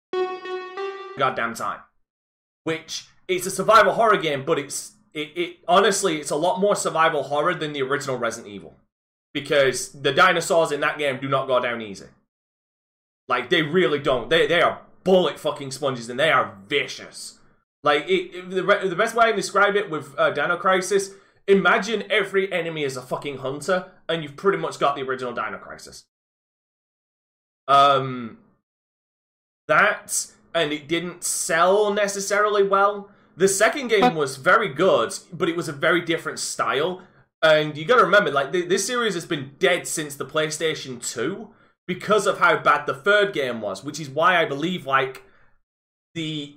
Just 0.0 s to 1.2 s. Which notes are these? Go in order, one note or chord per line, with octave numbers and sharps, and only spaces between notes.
F#4
F#4
G4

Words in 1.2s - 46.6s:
goddamn time. Which it's a survival horror game, but it's it, it honestly it's a lot more survival horror than the original Resident Evil because the dinosaurs in that game do not go down easy. Like they really don't. They they are bullet fucking sponges and they are vicious. Like it, it- the the best way I can describe it with uh, Dino Crisis. Imagine every enemy is a fucking hunter, and you've pretty much got the original Dino Crisis. Um, that and it didn't sell necessarily well. The second game But- was very good, but it was a very different style. And you got to remember, like th- this series has been dead since the PlayStation Two because of how bad the third game was, which is why I believe like the,